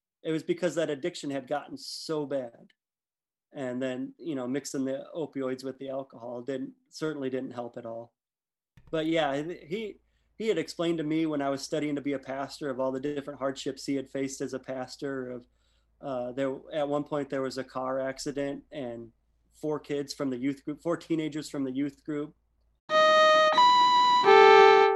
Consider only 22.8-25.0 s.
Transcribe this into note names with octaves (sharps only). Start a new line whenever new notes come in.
D#5
B5
G4 A4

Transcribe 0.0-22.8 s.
it was because that addiction had gotten so bad. And then, you know, mixing the opioids with the alcohol didn't certainly didn't help at all. But yeah, he he had explained to me when I was studying to be a pastor of all the different hardships he had faced as a pastor. Of uh, there at one point there was a car accident and four kids from the youth group, four teenagers from the youth group,